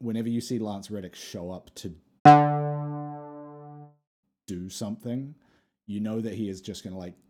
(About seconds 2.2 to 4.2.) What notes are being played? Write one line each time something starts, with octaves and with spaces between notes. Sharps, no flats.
D3 F#5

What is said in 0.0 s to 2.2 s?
whenever you see Lance Reddick show up to